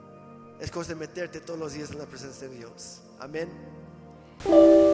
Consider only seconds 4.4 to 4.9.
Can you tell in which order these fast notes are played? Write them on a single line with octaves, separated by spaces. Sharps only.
G4 E4 D5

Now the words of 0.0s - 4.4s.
Es cosa de meterte todos los días en la presencia de Dios. Amén.